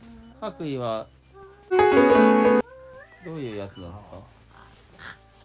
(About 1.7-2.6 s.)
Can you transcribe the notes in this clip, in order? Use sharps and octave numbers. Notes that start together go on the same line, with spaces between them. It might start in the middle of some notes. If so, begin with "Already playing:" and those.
Already playing: F#4
G#4
C#4
B3
B3
A3
B3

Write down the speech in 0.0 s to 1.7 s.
白衣は、